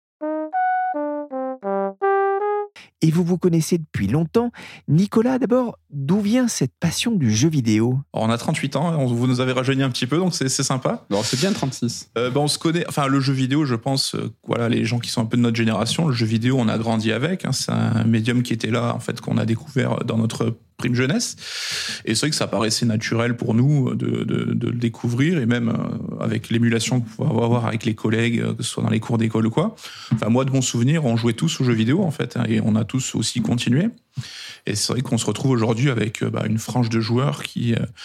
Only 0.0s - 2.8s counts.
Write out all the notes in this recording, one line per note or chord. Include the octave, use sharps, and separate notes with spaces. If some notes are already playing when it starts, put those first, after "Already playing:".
D#4
F#5
D4
C4
G3
G4
G#4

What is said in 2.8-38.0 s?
et vous vous connaissez depuis longtemps. Nicolas, d'abord, d'où vient cette passion du jeu vidéo? On a 38 ans, on, vous nous avez rajeuni un petit peu, donc c'est sympa. Bon, c'est bien 36. Euh, ben on se connaît, enfin le jeu vidéo, je pense, euh, voilà, les gens qui sont un peu de notre génération, le jeu vidéo, on a grandi avec. Hein, c'est un médium qui était là, en fait, qu'on a découvert dans notre prime jeunesse. Et c'est vrai que ça paraissait naturel pour nous de, de, de le découvrir, et même euh, avec l'émulation qu'on pouvait avoir avec les collègues, que ce soit dans les cours d'école ou quoi. Enfin, moi, de mon souvenir, on jouait tous aux jeux vidéo, en fait, hein, et on a tous aussi continué. Et c'est vrai qu'on se retrouve aujourd'hui avec bah, une frange de joueurs qui, euh,